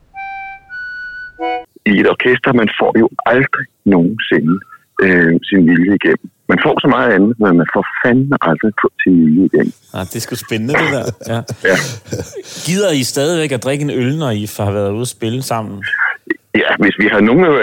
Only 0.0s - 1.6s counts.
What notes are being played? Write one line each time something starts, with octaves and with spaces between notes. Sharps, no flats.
G5
F#6
E4 B4 F#5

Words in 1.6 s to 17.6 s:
i et orkester, man får jo aldrig nogensinde øh, sin vilje igennem. Man får så meget andet, men man får fandme aldrig sin vilje igennem. Ah, det er sgu spændende, det der. Ja. Ja. Gider I stadigvæk at drikke en øl, når I har været ude at spille sammen? Ja, hvis vi har nogle